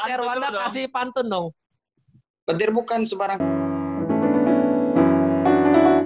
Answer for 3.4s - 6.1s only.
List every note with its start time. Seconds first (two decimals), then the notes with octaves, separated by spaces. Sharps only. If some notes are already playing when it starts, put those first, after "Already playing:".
Already playing: F#2 E3 C#4 E4
3.97 G#2 E3
4.09 A3 C#4
4.22 B3 D4
4.34 B3 D4
4.46 C#4 E4
4.95 F#2 E3 C#4 E4
5.45 D4 F#4
5.65 D4
5.74 E4
5.85 F#4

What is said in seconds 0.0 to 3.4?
Erwanda kasih pantun dong. Petir bukan sembarang